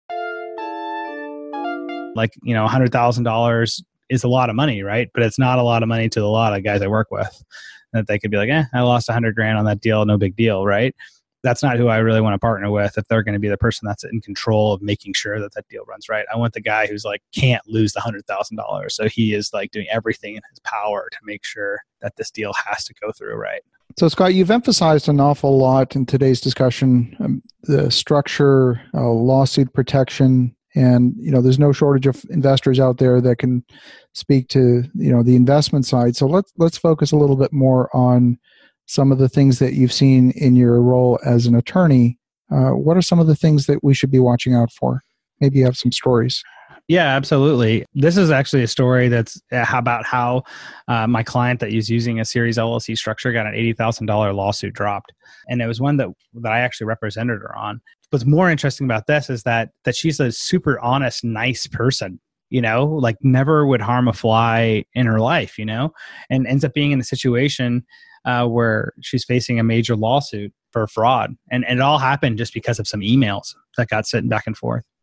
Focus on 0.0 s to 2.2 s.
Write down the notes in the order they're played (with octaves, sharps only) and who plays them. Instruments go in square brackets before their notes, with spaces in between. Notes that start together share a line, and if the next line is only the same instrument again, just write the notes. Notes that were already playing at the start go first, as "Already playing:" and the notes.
[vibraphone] F4 A4 E5 [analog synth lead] F5
[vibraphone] E4 G#4 D5 F5 [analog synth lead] A5
[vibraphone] D4 A4 D5
[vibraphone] D4 F4 B4 E5 [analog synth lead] G#5
[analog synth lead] F5
F5
[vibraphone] F4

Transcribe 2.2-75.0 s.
Like you know, hundred thousand dollars is a lot of money, right? But it's not a lot of money to a lot of guys I work with that they could be like, eh, I lost a hundred grand on that deal, no big deal, right? That's not who I really want to partner with if they're going to be the person that's in control of making sure that that deal runs right. I want the guy who's like can't lose the hundred thousand dollars, so he is like doing everything in his power to make sure that this deal has to go through right. So, Scott, you've emphasized an awful lot in today's discussion um, the structure, uh, lawsuit protection, and you know there's no shortage of investors out there that can speak to you know the investment side. So let's let's focus a little bit more on some of the things that you've seen in your role as an attorney. Uh, what are some of the things that we should be watching out for? Maybe you have some stories. Yeah, absolutely. This is actually a story that's uh, about how uh, my client that is using a series LLC structure got an eighty thousand dollar lawsuit dropped, and it was one that that I actually represented her on what's more interesting about this is that that she's a super honest nice person you know like never would harm a fly in her life you know and ends up being in a situation uh, where she's facing a major lawsuit for fraud. And, and it all happened just because of some emails that got sent back and forth.